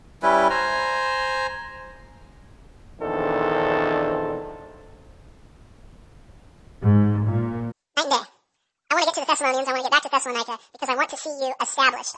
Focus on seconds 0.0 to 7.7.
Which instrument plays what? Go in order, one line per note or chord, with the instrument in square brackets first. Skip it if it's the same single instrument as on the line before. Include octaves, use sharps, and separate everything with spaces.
[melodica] G3 C#4 E4 B4
C5 G#5 A#5
[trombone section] A#1 E2 D#3 D4 A4 C5
[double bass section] G#2
A#2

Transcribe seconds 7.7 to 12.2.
Night and day. I want to get to the Thessalonians. I want to get back to Thessalonica because I want to see you established.